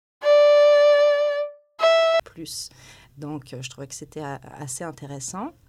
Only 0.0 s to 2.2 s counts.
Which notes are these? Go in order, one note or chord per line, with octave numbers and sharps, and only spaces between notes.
D5
E5